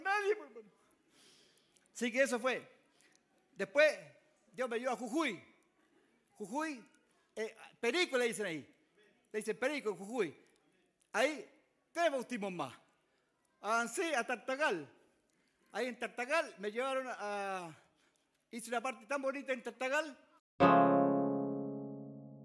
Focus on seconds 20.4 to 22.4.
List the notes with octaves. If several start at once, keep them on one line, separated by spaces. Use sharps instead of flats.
C#3 F3 G#3 A3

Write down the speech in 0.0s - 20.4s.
Nadie, pues, hermano. Así que eso fue. Después, Dios me llevó a Jujuy. Jujuy, eh, Perico le dicen ahí. Le dicen Perico, Jujuy. Ahí, tres bautismos más. Avancé a Tartagal. Ahí en Tartagal me llevaron a... Hice una parte tan bonita en Tartagal